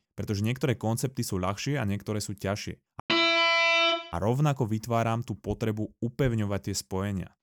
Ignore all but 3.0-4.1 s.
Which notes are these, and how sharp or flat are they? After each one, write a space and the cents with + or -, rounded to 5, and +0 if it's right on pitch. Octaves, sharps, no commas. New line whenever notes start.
E4 +25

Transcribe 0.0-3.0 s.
Pretože niektoré koncepty sú ľahšie a niektoré sú ťažšie.